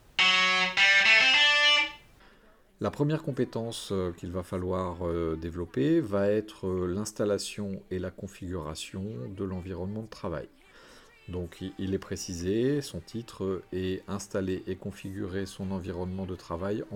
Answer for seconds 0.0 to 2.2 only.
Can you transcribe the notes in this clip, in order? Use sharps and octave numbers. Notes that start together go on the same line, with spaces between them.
F#3
G3
A3
C4
D4